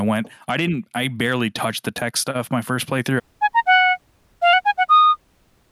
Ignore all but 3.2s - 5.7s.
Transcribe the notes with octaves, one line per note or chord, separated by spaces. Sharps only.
G#5
A#5
F#5
F5
F#5
G#5
F#5
D#6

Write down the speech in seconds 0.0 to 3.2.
I went, I didn't, I barely touched the tech stuff my first playthrough.